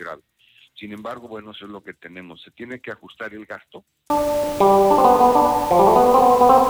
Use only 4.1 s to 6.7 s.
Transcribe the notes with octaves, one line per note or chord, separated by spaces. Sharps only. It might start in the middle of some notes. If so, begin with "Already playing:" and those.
Already playing: D4
G3
D4
C4
B3
B3
D4
F3
G3
A3
B3
C4
B3
B3
C4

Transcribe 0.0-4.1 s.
grave. Sin embargo, bueno, eso es lo que tenemos. Se tiene que ajustar el gasto,